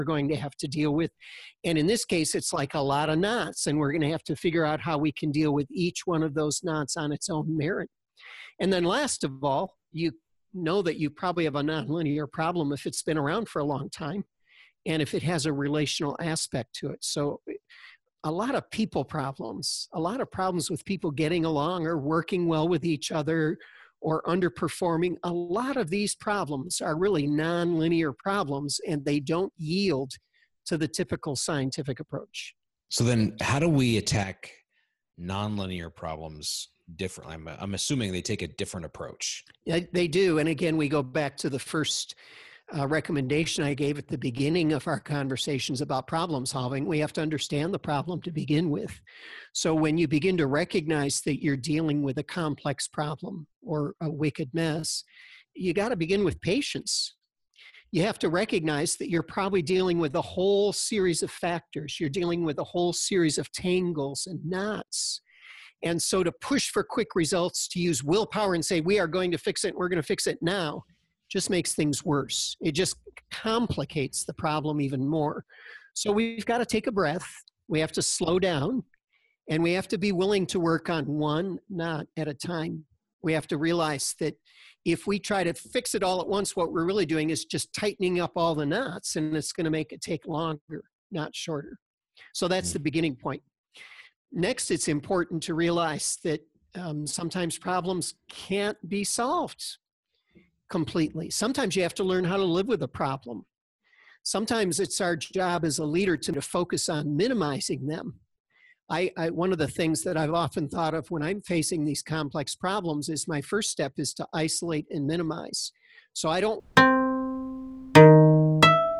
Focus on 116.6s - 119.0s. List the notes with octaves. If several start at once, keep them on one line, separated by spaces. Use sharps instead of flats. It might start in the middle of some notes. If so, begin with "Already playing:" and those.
C4
D#3
E5